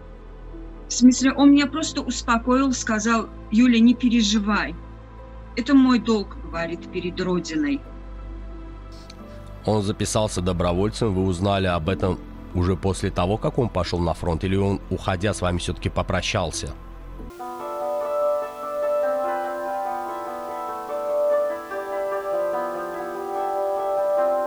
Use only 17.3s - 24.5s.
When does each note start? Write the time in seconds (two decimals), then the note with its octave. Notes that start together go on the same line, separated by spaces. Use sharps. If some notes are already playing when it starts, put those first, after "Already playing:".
Already playing: F4
17.39 B3
17.59 D4 A4 E5
17.80 B3
18.00 D4 A4 E5
18.21 D4
18.42 A4 E5
18.62 D4
18.82 A4 E5
19.03 C4
19.24 F4 B4
19.44 C4
19.65 F4 B4
19.85 B3
20.05 E4 A4 E5
20.26 B3
20.48 E4 A4 E5
20.68 A3
20.88 D4 A4 D5
21.09 A3
21.30 D4 A4 D5
21.50 E4
21.71 G4 D5
21.92 E4
22.11 G4 D5
22.32 F3
22.53 B3 E4
22.74 F3
22.94 B3 E4
23.14 G3
23.34 D4 A4 E5
23.55 G3
23.76 D4 A4 E5
23.97 G3
24.17 C4 F4 C5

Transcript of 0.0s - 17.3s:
В смысле, он меня просто успокоил, сказал, Юля, не переживай. Это мой долг, говорит, перед Родиной. Он записался добровольцем, вы узнали об этом уже после того, как он пошел на фронт, или он, уходя с вами, все-таки попрощался?